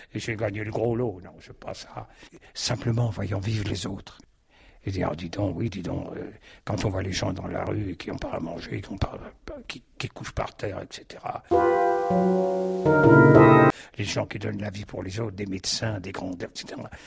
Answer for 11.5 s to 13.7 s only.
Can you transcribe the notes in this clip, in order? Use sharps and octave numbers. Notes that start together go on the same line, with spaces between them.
F4 G4 B4
F#3
D3 D#4 A#4
A#2 C#3 D#4 E4 A#4
E4 G4 A4 C5 D#5 E5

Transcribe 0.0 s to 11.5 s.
et j'ai gagné le gros lot. Non, c'est pas ça. Simplement, voyons vivre les autres. Et dire, dis donc, oui, dis donc, euh, quand on voit les gens dans la rue qui ont pas à manger, qui, ont couchent par terre, etc.,